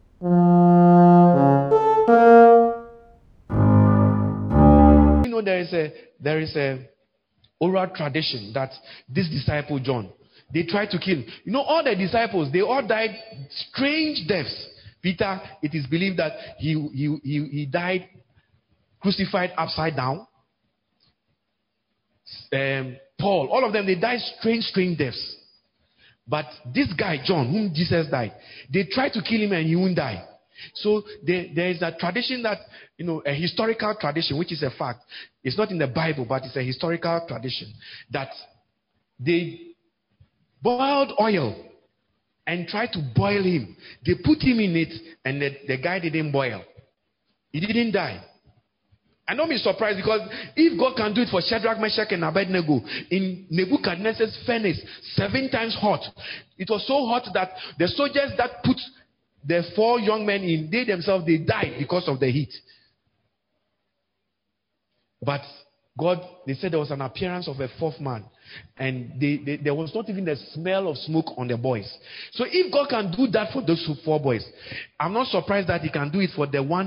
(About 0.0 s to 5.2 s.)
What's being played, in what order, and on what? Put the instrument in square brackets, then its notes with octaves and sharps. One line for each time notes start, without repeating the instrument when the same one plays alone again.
[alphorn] F3
C#3
A4
A#3
[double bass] G#1
D2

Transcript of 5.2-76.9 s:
you know there is a there is a oral tradition that this disciple John they tried to kill. You know all the disciples they all died strange deaths. Peter, it is believed that he he he, he died crucified upside down. Um, Paul, all of them they died strange strange deaths. But this guy, John, whom Jesus died, they tried to kill him and he wouldn't die. So there, there is a tradition that, you know, a historical tradition, which is a fact. It's not in the Bible, but it's a historical tradition that they boiled oil and tried to boil him. They put him in it and the, the guy didn't boil. He didn't die. And don't be surprised because if God can do it for Shadrach, Meshach, and Abednego in Nebuchadnezzar's furnace, seven times hot, it was so hot that the soldiers that put the four young men in, they themselves, they died because of the heat. But God, they said there was an appearance of a fourth man, and they, they, there was not even the smell of smoke on the boys. So if God can do that for those four boys, I'm not surprised that He can do it for the one